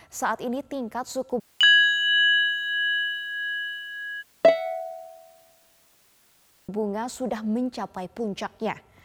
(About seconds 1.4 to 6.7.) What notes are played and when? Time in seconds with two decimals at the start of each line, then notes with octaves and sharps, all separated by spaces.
1.61 G#6 F#7
4.45 E5 F#5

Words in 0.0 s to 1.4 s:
saat ini tingkat suku